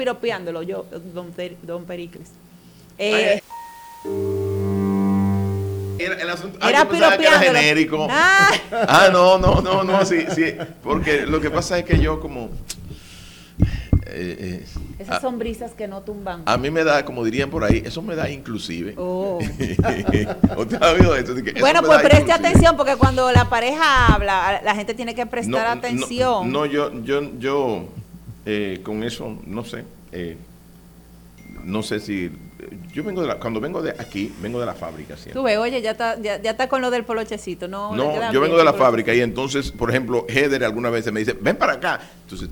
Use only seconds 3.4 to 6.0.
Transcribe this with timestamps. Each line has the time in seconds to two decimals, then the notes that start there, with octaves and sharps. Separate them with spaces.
3.50 A#5
4.05 G2 D#4 G4 A4